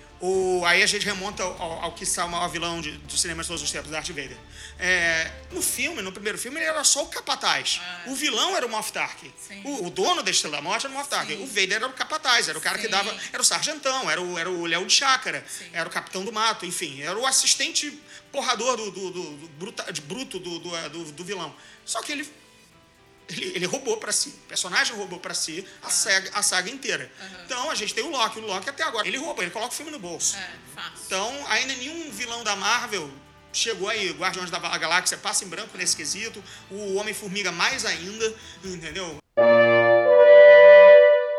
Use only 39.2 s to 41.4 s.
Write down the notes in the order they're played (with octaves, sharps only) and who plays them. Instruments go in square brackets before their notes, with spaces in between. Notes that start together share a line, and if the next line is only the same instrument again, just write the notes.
[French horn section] A#2 D5
B4 D5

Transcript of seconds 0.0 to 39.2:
o, aí a gente remonta ao, ao, que está o maior vilão de, dos cinemas de todos os tempos, Darth Vader. É, no filme, no primeiro filme, ele era só o capataz. Ah. O vilão era o Moff Tark. Sim. O, o dono da Estrela da Morte era o Moff Tark. Sim. O Vader era o capataz, era o cara que Sim. dava... Era o sargentão, era o, era o Léo de Chácara, Sim. era o capitão do mato, enfim. Era o assistente porrador do, do, do, do bruta- de bruto do, do, do, do vilão. Só que ele ele, ele roubou pra si. O personagem roubou pra si a, saga, a saga inteira. Então a gente tem o Loki. O Loki até agora. Ele rouba, ele coloca o filme no bolso. É, fácil. Então, ainda nenhum vilão da Marvel chegou aí. Guardiões da Galáxia passa em branco nesse quesito. O Homem-Formiga mais ainda, entendeu?